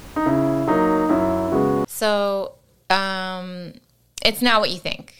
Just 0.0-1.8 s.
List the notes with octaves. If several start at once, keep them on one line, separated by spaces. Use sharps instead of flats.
D#4
C#3 E4
F#3 A#3 D#4
F#2 E4
C#3 G#3 B3 F#4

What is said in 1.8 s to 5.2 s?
So, um, it's not what you think.